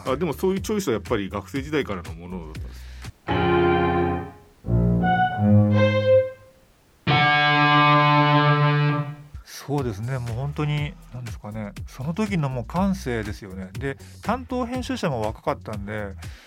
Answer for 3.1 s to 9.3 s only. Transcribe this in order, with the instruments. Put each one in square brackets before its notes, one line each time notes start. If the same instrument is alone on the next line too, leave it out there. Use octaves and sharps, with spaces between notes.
[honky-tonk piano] A#1 G#5 F#7 [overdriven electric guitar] F2 [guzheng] C#3 [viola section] F4 G5
[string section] A#1
F#5
G#2
C5
[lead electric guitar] D3 F#5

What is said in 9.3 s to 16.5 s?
そうですね。もう本当に何ですかね。その時のもう感性ですよね。で担当編集者も若かったんで